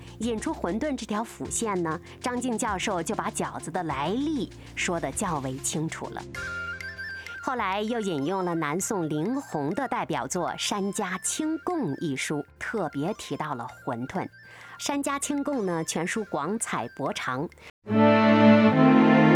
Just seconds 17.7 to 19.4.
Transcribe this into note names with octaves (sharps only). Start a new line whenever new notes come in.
A2 A3 D4
D#3 A3 C4 F4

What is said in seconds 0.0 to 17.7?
引出馄饨这条辅线呢，张静教授就把饺子的来历说得较为清楚了。后来又引用了南宋林洪的代表作《山家清供》一书，特别提到了馄饨。《山家清供》呢，全书广采博长，